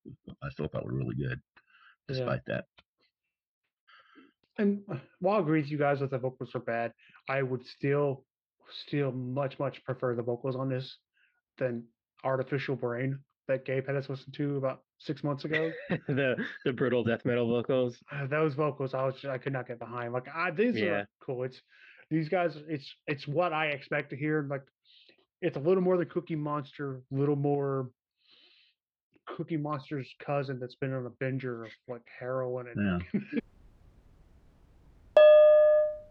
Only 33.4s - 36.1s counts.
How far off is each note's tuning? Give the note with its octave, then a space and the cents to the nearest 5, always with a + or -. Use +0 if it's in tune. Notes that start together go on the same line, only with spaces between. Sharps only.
D#5 -45